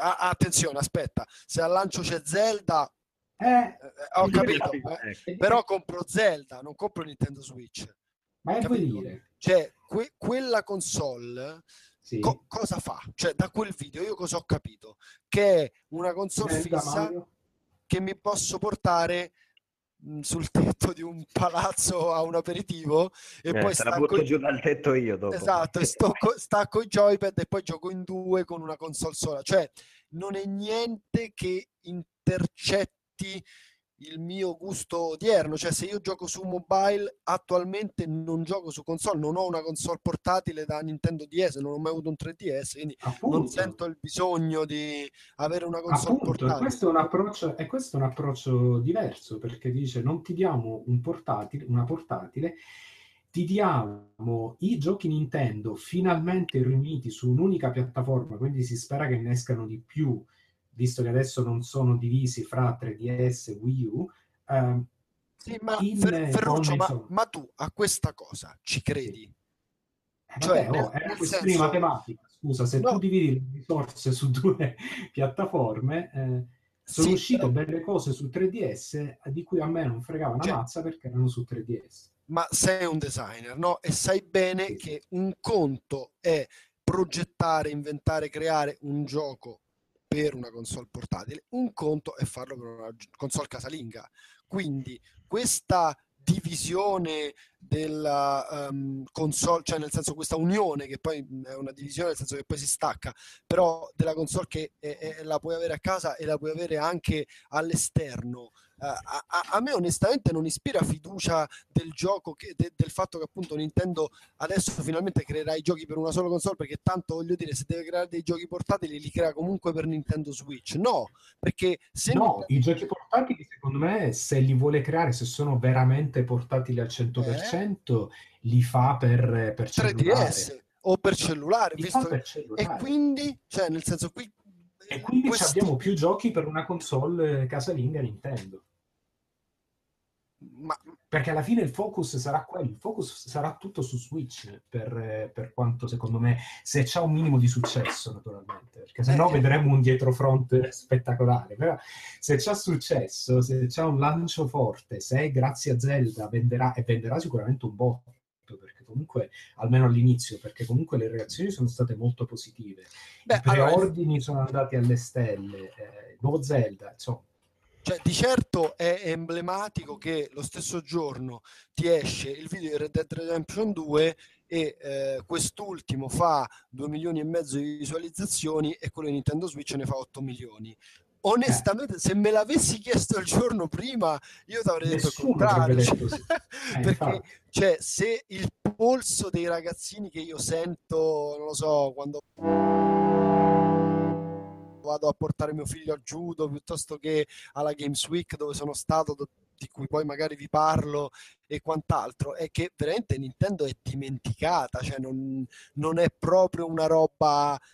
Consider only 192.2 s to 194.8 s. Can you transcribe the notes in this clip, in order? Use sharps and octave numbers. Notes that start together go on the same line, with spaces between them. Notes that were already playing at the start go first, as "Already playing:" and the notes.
G2 E3